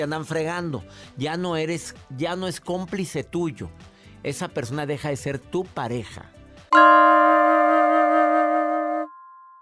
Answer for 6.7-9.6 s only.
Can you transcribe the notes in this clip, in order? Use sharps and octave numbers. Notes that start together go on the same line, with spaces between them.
D#4 D5 F5 C6 F6 G#6